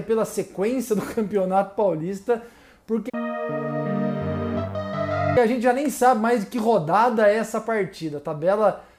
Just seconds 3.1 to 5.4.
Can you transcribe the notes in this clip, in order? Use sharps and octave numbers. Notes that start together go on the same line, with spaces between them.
A#3 D#5
D3
G3
F#2
G2 E5
D#5
D3 E5
F5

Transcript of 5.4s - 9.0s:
a gente já nem sabe mais de que rodada é essa partida. A tabela